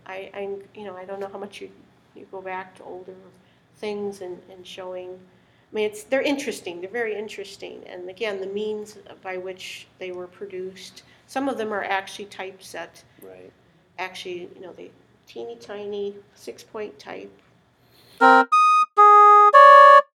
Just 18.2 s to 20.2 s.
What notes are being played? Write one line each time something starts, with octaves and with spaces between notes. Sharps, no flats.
C4 A#4
D#6
G#4
C#5 D5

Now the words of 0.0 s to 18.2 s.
I, I, you know, I don't know how much you, you go back to older things and, and showing. I mean, it's they're interesting. They're very interesting, and again, the means by which they were produced. Some of them are actually typeset. Right. Actually, you know, the teeny tiny six point type.